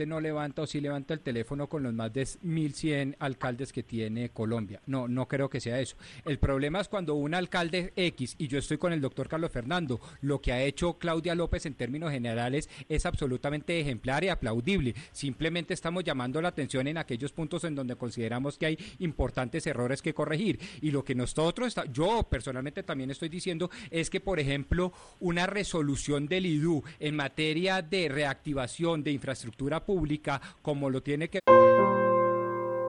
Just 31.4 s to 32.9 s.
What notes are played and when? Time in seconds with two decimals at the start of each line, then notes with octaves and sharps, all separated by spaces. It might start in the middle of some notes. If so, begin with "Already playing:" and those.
31.47 A#2 C5
31.78 G3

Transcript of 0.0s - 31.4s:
no levanta o sí levanta el teléfono con los más de 1.100 alcaldes que tiene Colombia. No, no creo que sea eso. El problema es cuando un alcalde X, y yo estoy con el doctor Carlos Fernando, lo que ha hecho Claudia López en términos generales es absolutamente ejemplar y aplaudible. Simplemente estamos llamando la atención en aquellos puntos en donde consideramos que hay importantes errores que corregir. Y lo que nosotros, está, yo personalmente también estoy diciendo es que, por ejemplo, una resolución del IDU en materia de reactivación de infraestructura pública, como como lo tiene que